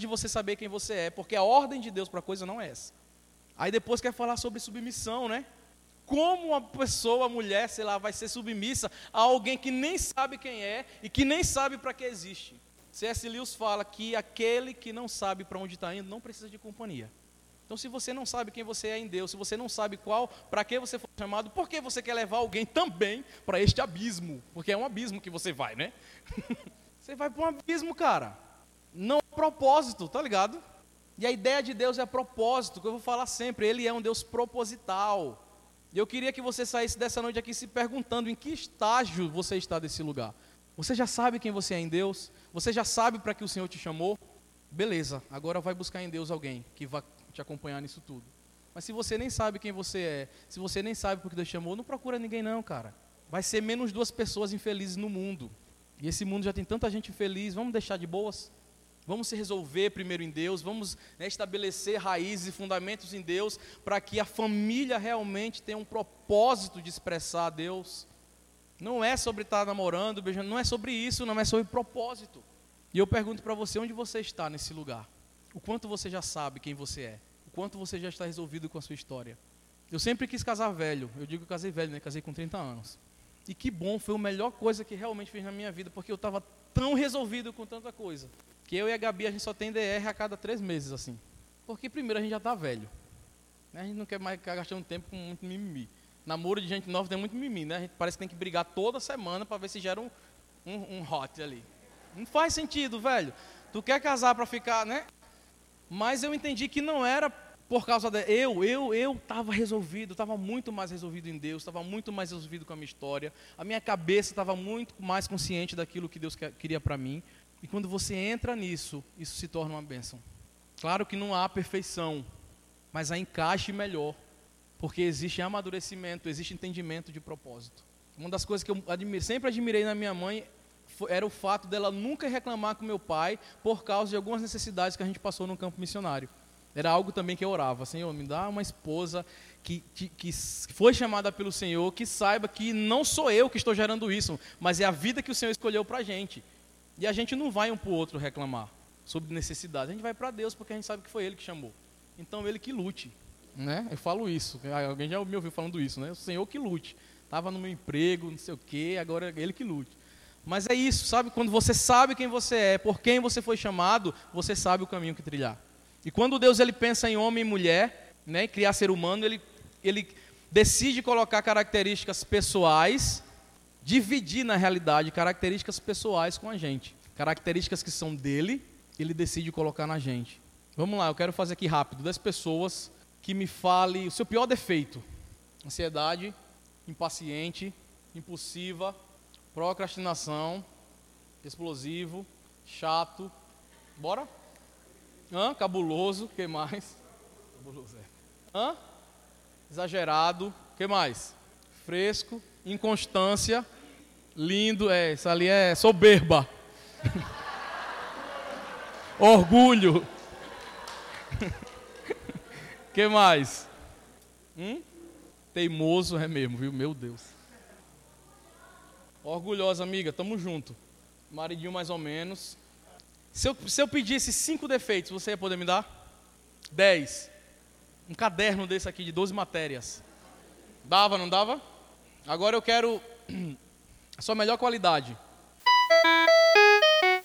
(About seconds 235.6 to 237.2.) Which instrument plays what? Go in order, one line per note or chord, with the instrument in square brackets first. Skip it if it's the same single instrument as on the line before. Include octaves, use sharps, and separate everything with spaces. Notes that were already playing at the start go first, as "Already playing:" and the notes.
[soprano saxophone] B5
E5
E4
E5
G#4
D#5
F#4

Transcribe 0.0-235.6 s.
você saber quem você é, porque a ordem de Deus para a coisa não é essa. Aí depois quer falar sobre submissão, né? Como uma pessoa, mulher, sei lá, vai ser submissa a alguém que nem sabe quem é e que nem sabe para que existe. C.S. Lewis fala que aquele que não sabe para onde está indo não precisa de companhia. Então, se você não sabe quem você é em Deus, se você não sabe qual, para que você foi chamado, por que você quer levar alguém também para este abismo? Porque é um abismo que você vai, né? você vai para um abismo, cara. Não é propósito, tá ligado? E a ideia de Deus é propósito, que eu vou falar sempre, ele é um Deus proposital. E eu queria que você saísse dessa noite aqui se perguntando em que estágio você está desse lugar. Você já sabe quem você é em Deus? Você já sabe para que o Senhor te chamou? Beleza, agora vai buscar em Deus alguém que vai te acompanhar nisso tudo. Mas se você nem sabe quem você é, se você nem sabe por que Deus chamou, não procura ninguém não, cara. Vai ser menos duas pessoas infelizes no mundo. E esse mundo já tem tanta gente infeliz, vamos deixar de boas? Vamos se resolver primeiro em Deus, vamos né, estabelecer raízes e fundamentos em Deus, para que a família realmente tenha um propósito de expressar a Deus. Não é sobre estar namorando, beijando, não é sobre isso, não é sobre propósito. E eu pergunto para você, onde você está nesse lugar? O quanto você já sabe quem você é, o quanto você já está resolvido com a sua história. Eu sempre quis casar velho, eu digo que casei velho, né? Casei com 30 anos. E que bom, foi a melhor coisa que realmente fiz na minha vida, porque eu estava tão resolvido com tanta coisa. Que eu e a Gabi, a gente só tem DR a cada três meses, assim. Porque primeiro a gente já está velho. Né? A gente não quer mais ficar gastando tempo com muito mimimi. Namoro de gente nova tem muito mimimi, né? A gente parece que tem que brigar toda semana para ver se gera um, um, um hot ali. Não faz sentido, velho. Tu quer casar para ficar, né? Mas eu entendi que não era por causa de eu, eu, eu estava resolvido, estava muito mais resolvido em Deus, estava muito mais resolvido com a minha história. A minha cabeça estava muito mais consciente daquilo que Deus queria para mim. E quando você entra nisso, isso se torna uma bênção. Claro que não há perfeição, mas há encaixe melhor, porque existe amadurecimento, existe entendimento de propósito. Uma das coisas que eu sempre admirei na minha mãe era o fato dela nunca reclamar com meu pai por causa de algumas necessidades que a gente passou no campo missionário. Era algo também que eu orava, Senhor, me dá uma esposa que, que, que, foi chamada pelo Senhor, que saiba que não sou eu que estou gerando isso, mas é a vida que o Senhor escolheu para a gente. E a gente não vai um para o outro reclamar sobre necessidade, a gente vai para Deus porque a gente sabe que foi Ele que chamou. Então Ele que lute. Né? Eu falo isso. Alguém já me ouviu falando isso, né? O Senhor que lute. Estava no meu emprego, não sei o quê, agora é Ele que lute. Mas é isso, sabe? Quando você sabe quem você é, por quem você foi chamado, você sabe o caminho que trilhar. E quando Deus ele pensa em homem e mulher, né, criar ser humano, ele, ele decide colocar características pessoais, dividir na realidade características pessoais com a gente. Características que são dele, ele decide colocar na gente. Vamos lá, eu quero fazer aqui rápido. Das pessoas que me fale o seu pior defeito: ansiedade, impaciente, impulsiva, procrastinação, explosivo, chato. Bora? Hã? Cabuloso, que mais? Cabuloso, é. Hã? Exagerado, que mais? Fresco, inconstância, lindo, é, isso ali é soberba. Orgulho. que mais? Hum? Teimoso é mesmo, viu? Meu Deus. Orgulhosa, amiga, tamo junto. Maridinho mais ou menos. Se eu, se eu pedisse cinco defeitos, você ia poder me dar? Dez. Um caderno desse aqui de 12 matérias. Dava, não dava? Agora eu quero a sua melhor qualidade.